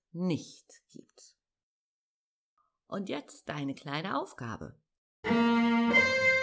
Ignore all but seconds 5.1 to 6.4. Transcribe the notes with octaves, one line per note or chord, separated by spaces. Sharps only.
A#3
C5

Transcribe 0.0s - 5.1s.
nicht gibt. Und jetzt deine kleine Aufgabe.